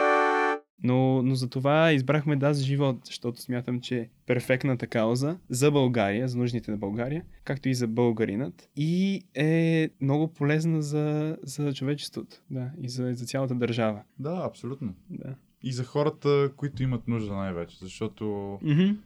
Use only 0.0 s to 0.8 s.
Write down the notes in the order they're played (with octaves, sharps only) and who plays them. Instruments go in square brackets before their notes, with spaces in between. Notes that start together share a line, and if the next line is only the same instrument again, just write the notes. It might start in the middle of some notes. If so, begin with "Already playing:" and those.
Already playing: [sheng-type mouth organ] D4 F#4 A4 D5 G5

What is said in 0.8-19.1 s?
Но, но за това избрахме да за живот, защото смятам, че е перфектната кауза за България, за нуждите на България, както и за българинът и е много полезна за, за човечеството да, и за, за цялата държава. Да, абсолютно. Да. И за хората, които имат нужда най-вече, защото Мгм.